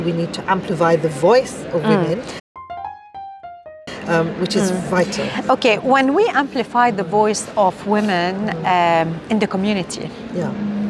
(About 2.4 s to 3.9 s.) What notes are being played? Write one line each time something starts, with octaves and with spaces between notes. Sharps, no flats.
C6
F5
G5
G#5
G5
F5
D#5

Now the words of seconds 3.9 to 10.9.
um, which is vital. Okay, when we amplify the voice of women um, in the community, Yeah.